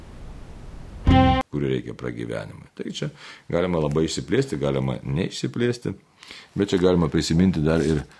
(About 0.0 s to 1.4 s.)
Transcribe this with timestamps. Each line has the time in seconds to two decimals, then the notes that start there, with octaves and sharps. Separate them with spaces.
1.07 C2 F2 C4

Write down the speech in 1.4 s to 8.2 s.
kurių reikia pragyvenimui. Tai čia galima labai išsiplėsti, galima neišsiplėsti, bet čia galima prisiminti dar ir